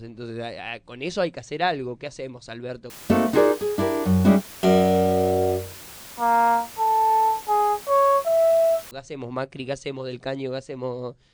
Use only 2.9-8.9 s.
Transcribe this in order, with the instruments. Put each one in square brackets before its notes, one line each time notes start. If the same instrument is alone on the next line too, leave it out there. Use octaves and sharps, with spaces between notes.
[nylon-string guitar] A3 A#3 C4 D#4 F#4 A4
D#4 F4 F#4 G#4 A#4 D5
G#4
D4 E4 G4 A#4
F#2
G3 G#3 C#4 D#4 E4 F#4
[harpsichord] F#2 [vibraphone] A#4 D5 F#5
[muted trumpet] A#3
A4
G#4
C#5
E5